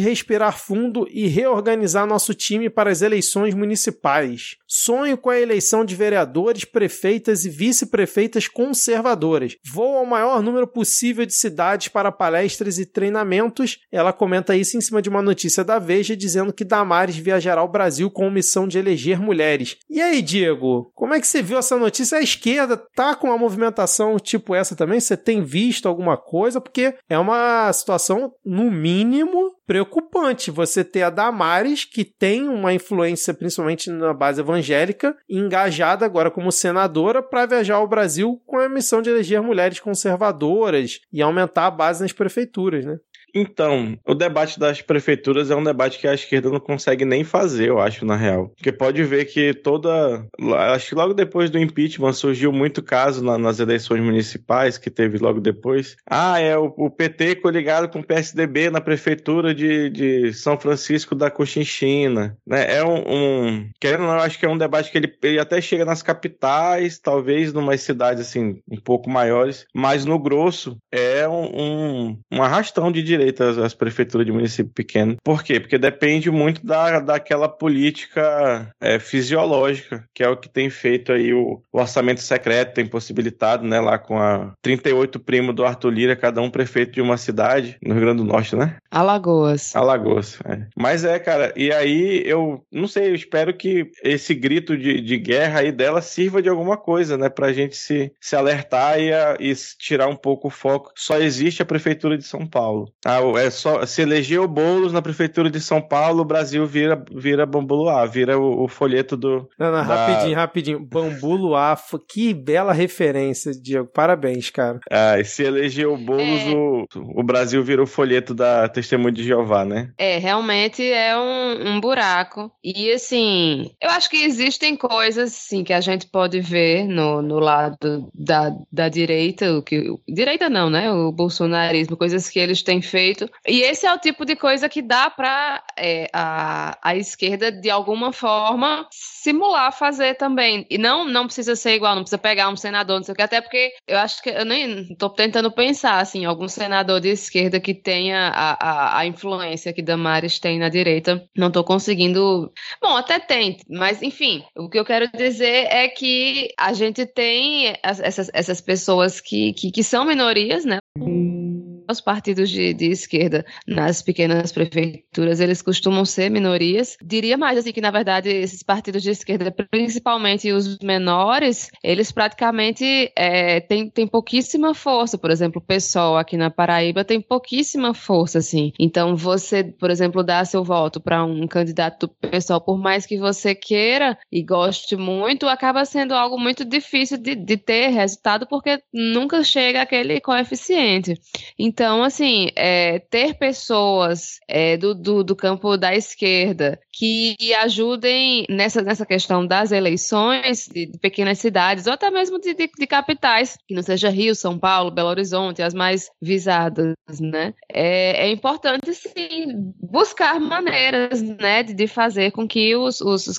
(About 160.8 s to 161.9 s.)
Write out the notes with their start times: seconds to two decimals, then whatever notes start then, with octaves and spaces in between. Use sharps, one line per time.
160.96 D3
161.01 B3
161.07 F3